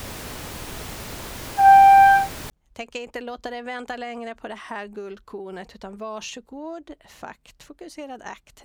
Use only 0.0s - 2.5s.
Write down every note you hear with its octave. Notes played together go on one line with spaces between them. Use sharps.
G5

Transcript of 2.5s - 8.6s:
Jag tänker inte låta dig vänta längre på det här guldkornet utan varsågod, Faktfokuserad akt